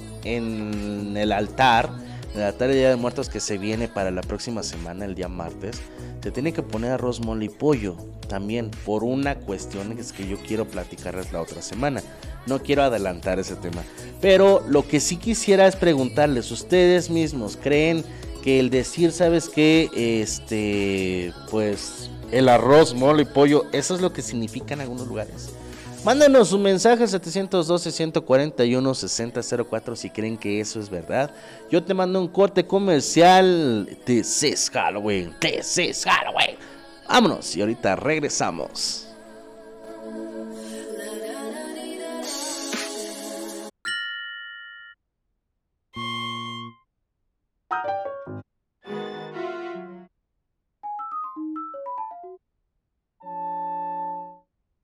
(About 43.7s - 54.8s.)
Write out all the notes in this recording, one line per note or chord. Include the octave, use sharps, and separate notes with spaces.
F6 A6 A#6 F#7
A#2 C6 C#6
F#5 A#5 D#6 F6 G6
D5 G5
C#5
G#1
D#3 G#3 B3 F#4 A6
F4 F#4 E5
F#3
G#5
E6
D#6
C6
D#4
E6
C#5
B5
A5
F5
F#4
F3 D4 C#5 A5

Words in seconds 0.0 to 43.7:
en el altar, el altar de Día de Muertos que se viene para la próxima semana, el día martes, se tiene que poner arroz, mole y pollo. También por una cuestión es que yo quiero platicarles la otra semana. No quiero adelantar ese tema. Pero lo que sí quisiera es preguntarles, ¿ustedes mismos creen que el decir, sabes qué? Este, pues el arroz, mole y pollo, eso es lo que significa en algunos lugares? Mándenos un mensaje al 712-141-6004 si creen que eso es verdad. Yo te mando un corte comercial. This is Halloween. This is Halloween. Vámonos y ahorita regresamos.